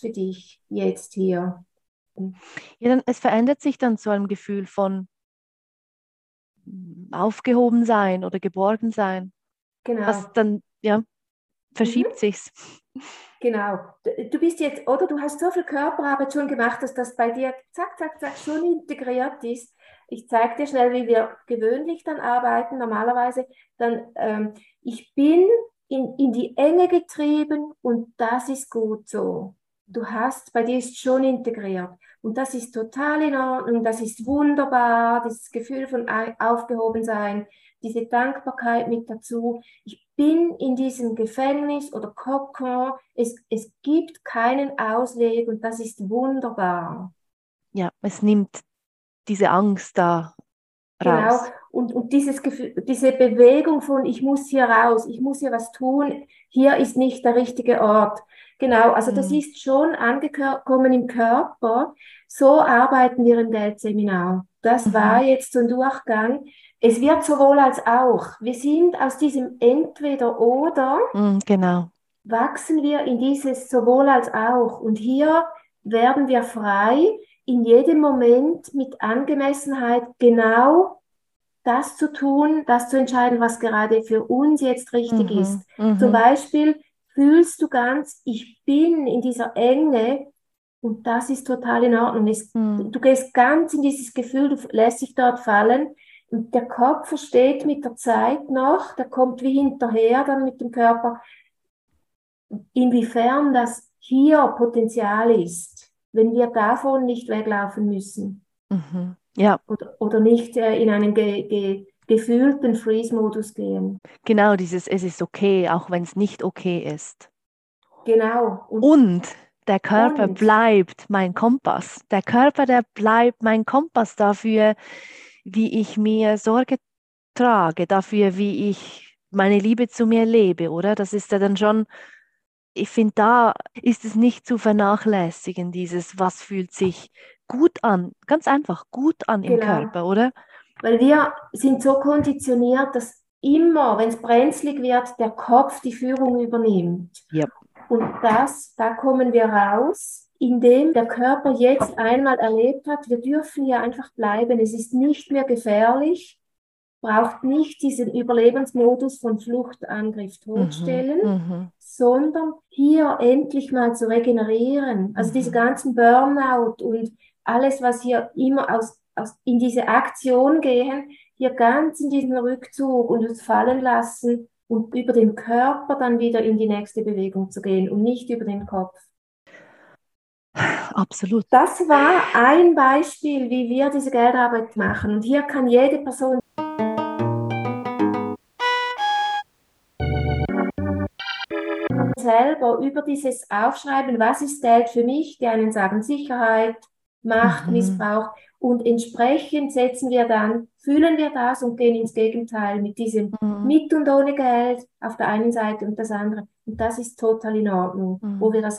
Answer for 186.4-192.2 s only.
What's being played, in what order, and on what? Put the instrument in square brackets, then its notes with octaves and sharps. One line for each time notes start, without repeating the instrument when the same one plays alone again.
[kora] D#4
A3
D#4
A#2
G5
B3
B3
G#2
B3
[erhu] B4
G#5
[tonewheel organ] D#2 B2 D3 F#5
G3 A#3 C#4 F#4
F#2 G3 D4
G5 A#5 B5 F6 G6
E4 G#4 D5
B2 F3 B3 C#4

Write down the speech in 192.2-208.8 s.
selber über dieses aufschreiben, was ist Geld für mich? Die einen sagen Sicherheit, Macht, mhm. Missbrauch. Und entsprechend setzen wir dann, fühlen wir das und gehen ins Gegenteil mit diesem mhm. mit und ohne Geld auf der einen Seite und das andere. Und das ist total in Ordnung, mhm. wo wir das